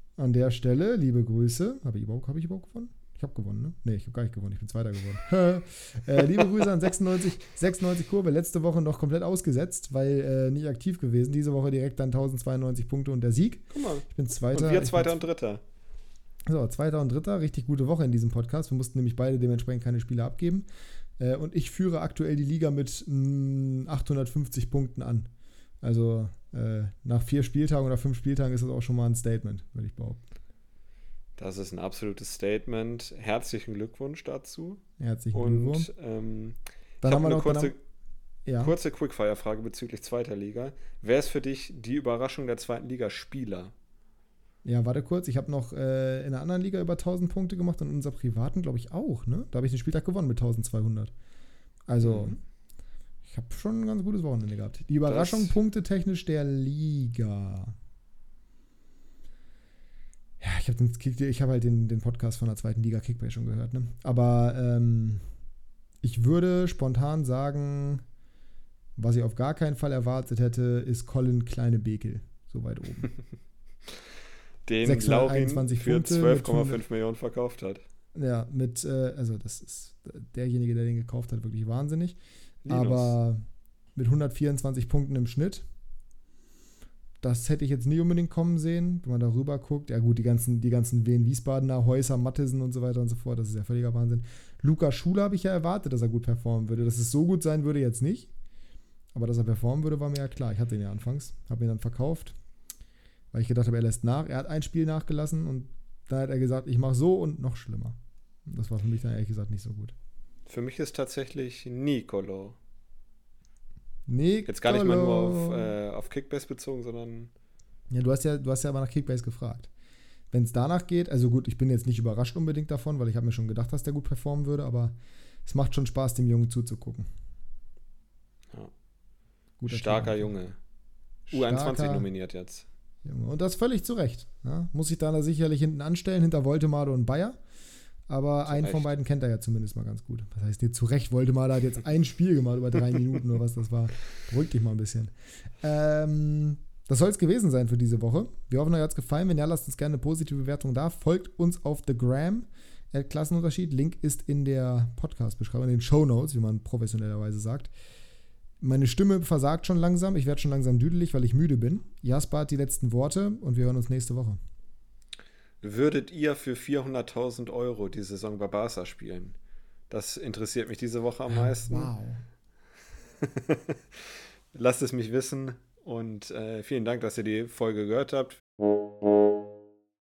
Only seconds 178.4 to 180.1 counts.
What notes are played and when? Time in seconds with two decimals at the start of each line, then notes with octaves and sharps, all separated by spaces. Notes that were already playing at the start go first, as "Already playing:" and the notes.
178.60 G#2
179.02 G#2